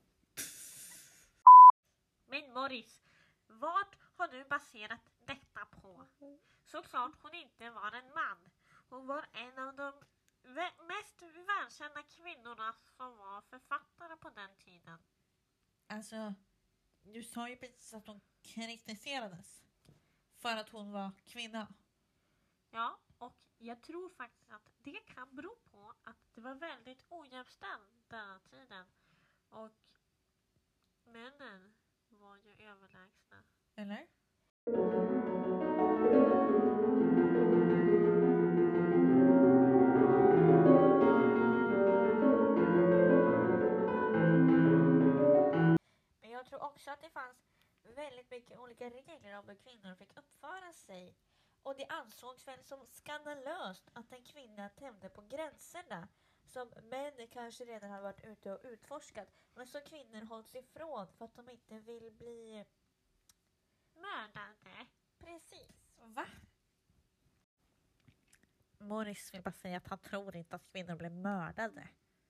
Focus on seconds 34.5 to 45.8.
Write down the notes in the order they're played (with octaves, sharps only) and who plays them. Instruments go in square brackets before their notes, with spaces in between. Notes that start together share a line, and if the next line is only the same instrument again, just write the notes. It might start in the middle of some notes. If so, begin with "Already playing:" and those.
[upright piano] A#3
[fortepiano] F#3 [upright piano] A3
[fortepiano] F#3
B3
F#3
F#3
D#4
[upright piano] A3 [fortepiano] F#4
[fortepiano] A4
[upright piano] A#3
[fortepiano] C#4
F#4
G#3
[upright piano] B3
[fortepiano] G#3
[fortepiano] A3 [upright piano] C4
[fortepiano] F3
[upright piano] B3
[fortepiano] F3
[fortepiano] A3 [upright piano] A#3
[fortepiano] F3
F3
G#3
F3
B3
F3
F3
F3
[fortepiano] F3 [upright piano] C4
[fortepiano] C3 [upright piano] C4
[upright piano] C#4
[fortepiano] A#3
[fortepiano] C3 [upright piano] F#4
[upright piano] G4
F#4
[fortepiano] C3 [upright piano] G4
[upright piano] F#4
[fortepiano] A#3 [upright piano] G4
[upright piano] F#4
[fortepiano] C#3 [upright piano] G4
[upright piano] F#4
G4
[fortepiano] G#3 [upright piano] F#4
[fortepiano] E3
[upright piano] F4
[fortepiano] C#3 [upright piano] F#4
[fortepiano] C#4
[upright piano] G4
[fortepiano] C#4
[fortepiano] A#3 [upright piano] G#4
[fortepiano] B2
A#3
A#3
G3
A#3
[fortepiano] A3 [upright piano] A4
[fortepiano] C#4
[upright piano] A#4
[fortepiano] A3
[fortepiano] F3 [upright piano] B4
[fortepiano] F3 [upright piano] C#5
[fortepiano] A3 [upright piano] C5
[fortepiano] C#4 [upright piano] B4
[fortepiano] A#2 [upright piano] B4
[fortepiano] F#3 [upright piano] C5
[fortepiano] F#3 [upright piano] A4
[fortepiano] A3
[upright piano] B4
[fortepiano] A3
[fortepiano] E3 [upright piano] C5
[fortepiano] C4
E3
C#3
C4
C#3
D4
F#4
E3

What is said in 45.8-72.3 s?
Men jag tror också att det fanns väldigt mycket olika regler om hur kvinnor fick uppföra sig. Och det ansågs väl som skandalöst att en kvinna tände på gränserna som män kanske redan har varit ute och utforskat men som kvinnor hålls ifrån för att de inte vill bli... Mördade. Precis. Va? Morris vill bara säga att han tror inte att kvinnor blir mördade.